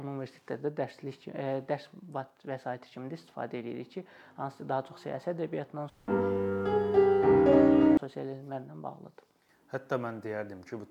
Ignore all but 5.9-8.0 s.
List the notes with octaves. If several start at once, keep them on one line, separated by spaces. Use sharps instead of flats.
G2 G3 A#3
G#4
G4
D#2 C#3 G3 A#3 G4
C#4
D#4
D#4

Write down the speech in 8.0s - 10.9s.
sosial elmlərlə bağlıdır. Hətta mən deyərdim ki, bu